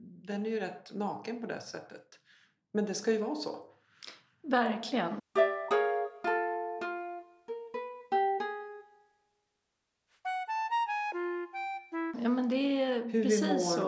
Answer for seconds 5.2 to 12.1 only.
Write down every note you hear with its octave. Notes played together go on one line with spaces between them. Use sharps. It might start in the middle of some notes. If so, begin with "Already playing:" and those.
G4 D5 E5
G#4 A#4 C#5 F5
F4 A4
F4
A#4
B4
G4
G#4
F#5
A5
A#5
G#5
F4
G5
E4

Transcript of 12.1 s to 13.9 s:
Ja, men det är Hur precis vi mår så.